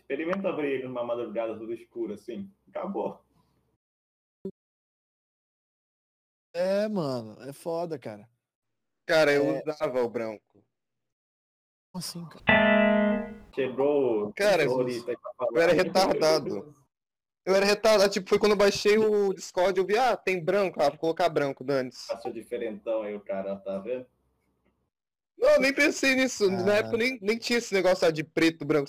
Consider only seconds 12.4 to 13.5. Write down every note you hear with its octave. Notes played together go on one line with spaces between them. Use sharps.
G#3 A#3 E5 A5